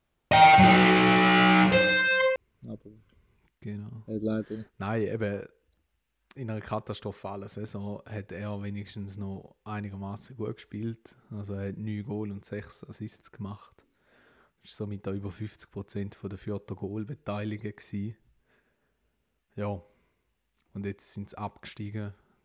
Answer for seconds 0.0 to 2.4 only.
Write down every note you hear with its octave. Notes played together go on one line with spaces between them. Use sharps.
D#5 G5
F#3 D#4
C5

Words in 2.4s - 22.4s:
Aber Genau. er leider Nein, eben in einer katastrophalen Saison hat er wenigstens noch einigermaßen gut gespielt. Also er hat 9 Goal und 6 Assists gemacht. Ist somit da über 50% von der vierten Goalbeteiligung gewesen. Ja, und jetzt sind sie abgestiegen,